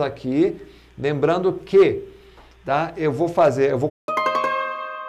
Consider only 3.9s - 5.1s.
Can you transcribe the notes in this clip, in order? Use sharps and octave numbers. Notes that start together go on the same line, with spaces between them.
D#5
C6
C5
C#6
C5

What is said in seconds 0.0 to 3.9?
aqui, lembrando que Tá? Eu vou fazer, eu vou